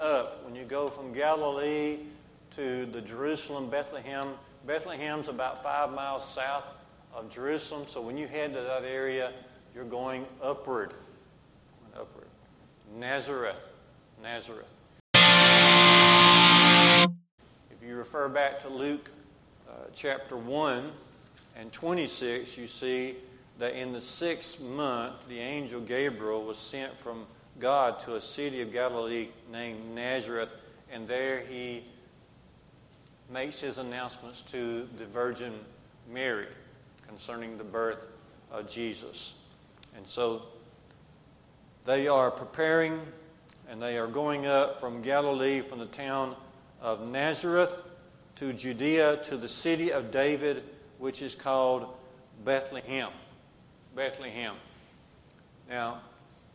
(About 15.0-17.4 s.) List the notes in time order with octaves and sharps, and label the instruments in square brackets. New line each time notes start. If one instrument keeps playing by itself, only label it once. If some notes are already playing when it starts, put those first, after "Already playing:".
[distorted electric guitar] F3 D4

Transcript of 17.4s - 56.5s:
If you refer back to Luke uh, chapter 1 and 26, you see that in the sixth month, the angel Gabriel was sent from God to a city of Galilee named Nazareth, and there he makes his announcements to the Virgin Mary concerning the birth of Jesus. And so they are preparing and they are going up from Galilee, from the town of Nazareth to Judea to the city of David, which is called Bethlehem. Bethlehem. Now,